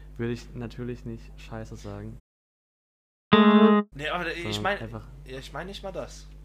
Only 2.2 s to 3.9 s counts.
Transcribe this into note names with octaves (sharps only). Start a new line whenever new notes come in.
G#3 A3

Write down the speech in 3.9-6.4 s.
Nee, aber ich meine ich meine nicht mal das.